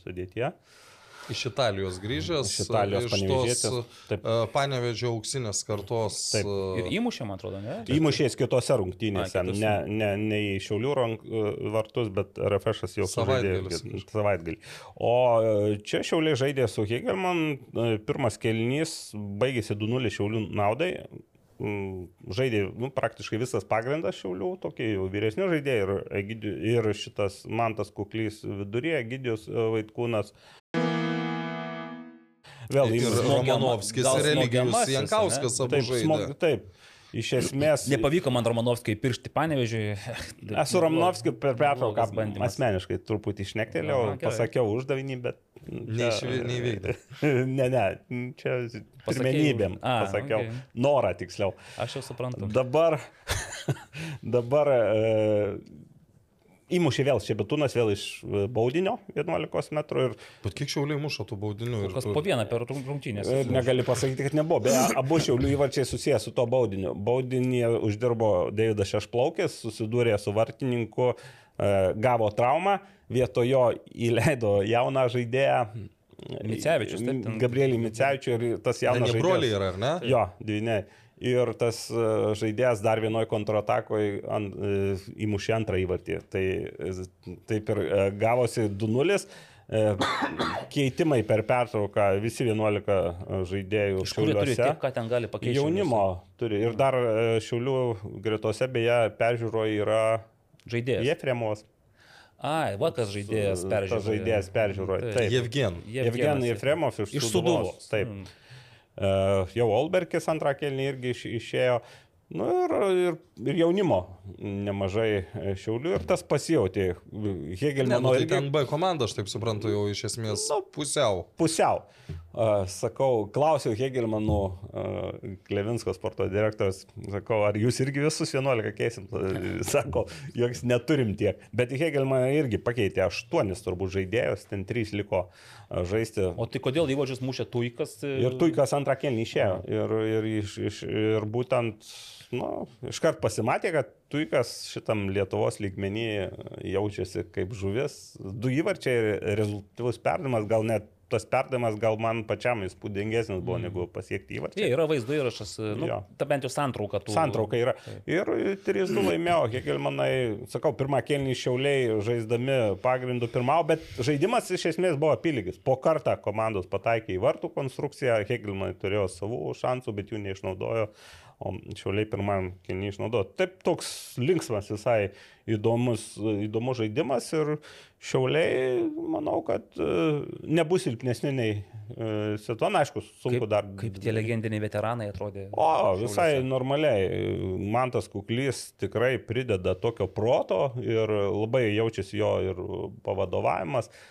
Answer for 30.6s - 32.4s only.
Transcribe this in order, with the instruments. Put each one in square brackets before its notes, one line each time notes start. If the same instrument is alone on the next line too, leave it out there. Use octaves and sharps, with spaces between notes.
[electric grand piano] E3 A#3 B3